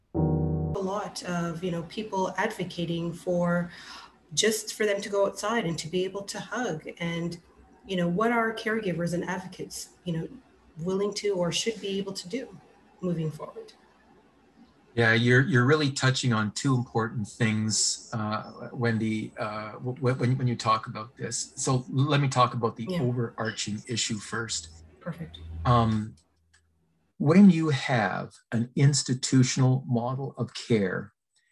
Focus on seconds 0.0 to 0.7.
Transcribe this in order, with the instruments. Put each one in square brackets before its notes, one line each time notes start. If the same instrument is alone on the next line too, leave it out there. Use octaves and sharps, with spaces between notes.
[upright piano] E2 D#3 F#3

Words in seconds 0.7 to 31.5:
lot of you know people advocating for just for them to go outside and to be able to hug and you know what are caregivers and advocates you know willing to or should be able to do moving forward yeah, you're you're really touching on two important things, uh, Wendy, uh, when when you talk about this. So let me talk about the yeah. overarching issue first. Perfect. Um, when you have an institutional model of care,